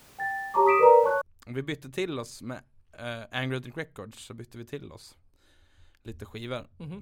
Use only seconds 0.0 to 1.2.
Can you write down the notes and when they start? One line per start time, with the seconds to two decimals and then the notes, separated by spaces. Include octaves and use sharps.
0.19 G5 A6
0.54 G4 C#5 A5 A#5 C#6 D6
0.66 D#6 B6 D7 E7
0.79 A#4 B4 D5 A#5
1.03 C#5 A5 C#6 F#6